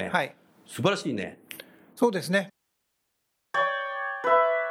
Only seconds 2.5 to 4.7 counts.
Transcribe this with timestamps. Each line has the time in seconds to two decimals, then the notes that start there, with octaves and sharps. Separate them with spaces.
3.54 C#5 D5 G5
4.24 B4 E5